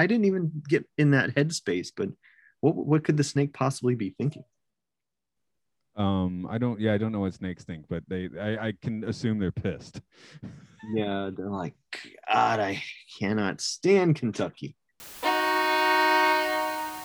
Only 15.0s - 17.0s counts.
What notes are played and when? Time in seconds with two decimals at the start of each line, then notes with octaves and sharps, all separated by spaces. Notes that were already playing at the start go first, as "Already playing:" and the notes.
15.22 D#4 F#4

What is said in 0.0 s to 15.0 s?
I didn't even get in that headspace, but what what could the snake possibly be thinking? Um, I don't. Yeah, I don't know what snakes think, but they. I, I can assume they're pissed. Yeah, they're like, God, I cannot stand Kentucky.